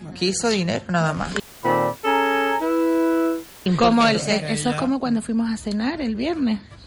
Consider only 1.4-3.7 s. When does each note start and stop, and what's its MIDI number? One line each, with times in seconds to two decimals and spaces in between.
1.64 1.89 46
1.64 1.89 51
1.64 1.89 60
1.64 1.89 69
1.64 1.89 74
1.64 1.89 83
2.05 2.56 61
2.05 2.56 68
2.05 2.56 69
2.05 2.56 80
2.05 2.56 82
2.61 3.37 64
2.61 3.37 71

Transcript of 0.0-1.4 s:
Quiso dinero nada más.